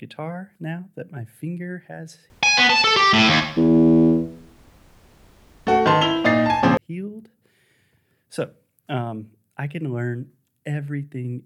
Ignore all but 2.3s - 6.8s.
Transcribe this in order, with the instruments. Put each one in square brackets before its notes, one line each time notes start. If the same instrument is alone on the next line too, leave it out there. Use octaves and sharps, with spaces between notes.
[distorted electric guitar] G#5
B3
A5
A4
G4
A2
D#2
[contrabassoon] E2
[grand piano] A3 F#4
D#3 B4 A5 C6
E4 F7 G7
A#2 D#4 A6 C7
G#5 A5
A#2 C#3 F3 C4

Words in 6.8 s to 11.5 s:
healed. So, um, I can learn everything